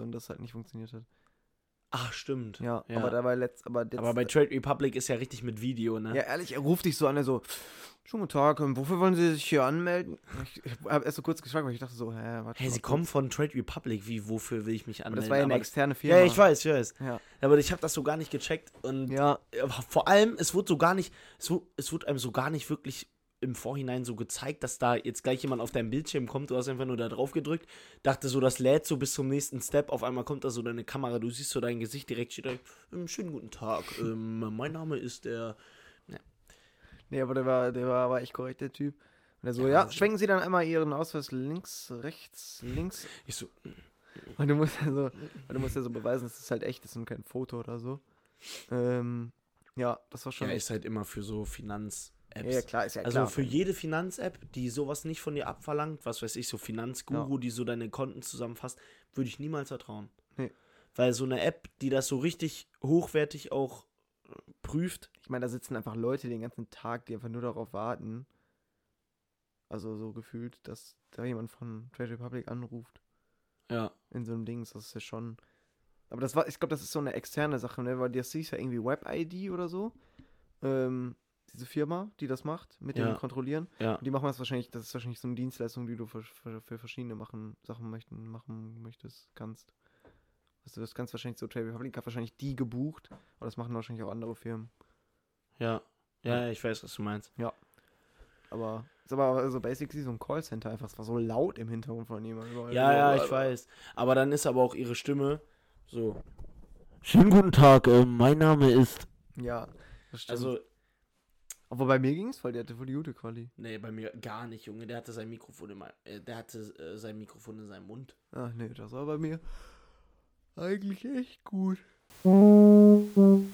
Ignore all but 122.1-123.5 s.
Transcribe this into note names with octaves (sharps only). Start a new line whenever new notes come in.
F#3
G3
G#3
G3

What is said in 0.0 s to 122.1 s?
und das halt nicht funktioniert hat. Ach, stimmt. Ja, Ja. aber da war letzt, aber jetzt, Aber bei Trade Republic ist ja richtig mit Video, ne? Ja, ehrlich, er ruft dich so an, er so, schönen guten Tag, ähm, wofür wollen Sie sich hier anmelden? Ich, ich habe erst so kurz gefragt, weil ich dachte so, hä, warte Hey, sie kommen von Trade Republic. Wie, wofür will ich mich Aber anmelden? das war ja eine Aber- externe Firma. ja, ich weiß, ich weiß. Ja, Aber ich habe das so gar nicht gecheckt. Und ja, aber vor allem, es wurde so gar nicht, es wurde, es wurde einem so gar nicht wirklich im Vorhinein so gezeigt, dass da jetzt gleich jemand auf deinem Bildschirm kommt. Du hast einfach nur da drauf gedrückt, dachte so, das lädt so bis zum nächsten Step. Auf einmal kommt da so deine Kamera, du siehst so dein Gesicht direkt, steht da, ähm, schönen guten Tag, ähm, mein Name ist der. nee, aber der war, der war, war echt korrekt, der Typ. Und er so, Ja, ja, also- schwenken Sie dann einmal Ihren Ausweis links, rechts, links. Ich so, Weil du musst ja so, du musst ja so beweisen, dass es halt echt ist und kein Foto oder so. Ähm, ja, das war schon Ja, echt. ist halt immer für so Finanz-Apps. Ja, ja, klar, ist ja also klar. für jede Finanz-App, die sowas nicht von dir abverlangt, was weiß ich, so Finanzguru, Ja. die so deine Konten zusammenfasst, würde ich niemals vertrauen. Nee. Weil so eine App, die das so richtig hochwertig auch äh, prüft, Ich meine, da sitzen einfach Leute den ganzen Tag, die einfach nur darauf warten. Also so gefühlt, dass da jemand von Trade Republic anruft ja, in so einem Dings. Das ist ja schon. Aber das war, ich glaube, das ist so eine externe Sache, ne? Weil das hieß ja irgendwie Web-ID oder so. Ähm, diese Firma, die das macht, mit Ja. dem Kontrollieren. ja. Und die machen das wahrscheinlich, das ist wahrscheinlich so eine Dienstleistung, die du für, für, für verschiedene machen, Sachen möchten, machen möchtest, kannst. Also das kannst wahrscheinlich so, Trade Republic hat wahrscheinlich die gebucht, aber das machen wahrscheinlich auch andere Firmen. Ja. Ja, ich weiß, was du meinst. Aber ist aber also basically so ein Callcenter einfach. Es war so laut im Hintergrund von jemandem. Ja, ja, ich weiß. Aber dann ist aber auch ihre Stimme so. Schönen guten Tag, äh, mein Name ist. Ja, das stimmt. Also, aber bei mir ging es voll, der hatte voll die gute Quali. nee, bei mir gar nicht, Junge. Der hatte sein Mikrofon in meinem, äh, der hatte äh, sein Mikrofon in seinem Mund. Ach nee, das war bei mir eigentlich echt gut.